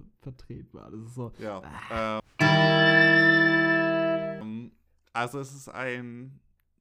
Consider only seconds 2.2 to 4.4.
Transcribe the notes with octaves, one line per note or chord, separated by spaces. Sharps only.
D#3 G3 E4 A6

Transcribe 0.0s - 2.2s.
vertretbar. Das ist so. Ja. Ah.